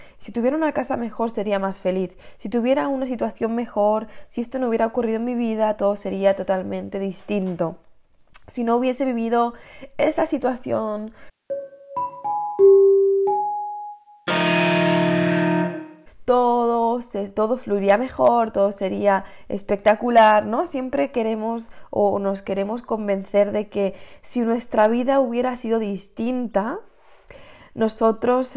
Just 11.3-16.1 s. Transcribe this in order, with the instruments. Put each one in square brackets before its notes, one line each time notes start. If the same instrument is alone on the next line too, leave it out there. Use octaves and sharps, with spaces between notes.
[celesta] C#5
B5
G#5
G4
G#5
[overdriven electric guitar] F3 D#4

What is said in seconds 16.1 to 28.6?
todo, todo fluiría mejor, todo sería espectacular, ¿no? Siempre queremos o nos queremos convencer de que si nuestra vida hubiera sido distinta, nosotros